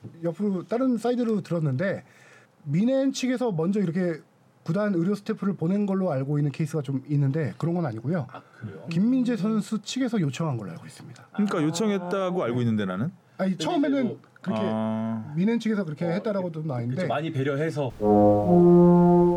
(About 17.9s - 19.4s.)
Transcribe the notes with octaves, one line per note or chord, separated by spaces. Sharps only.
G#2
F3